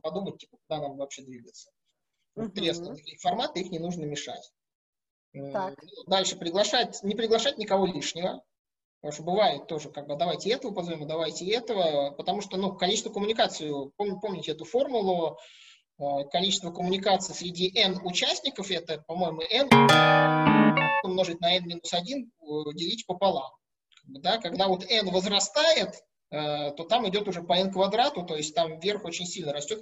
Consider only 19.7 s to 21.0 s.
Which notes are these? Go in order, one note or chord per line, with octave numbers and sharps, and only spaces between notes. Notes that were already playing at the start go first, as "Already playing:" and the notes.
C#3 A#3 G5 C6
D#3 B3 D5 G5 G#5
G#3 A3 D4
C#5 A5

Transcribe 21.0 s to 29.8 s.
умножить на n минус 1 э, делить пополам. Да, когда вот n возрастает, э, то там идет уже по n квадрату, то есть там вверх очень сильно растет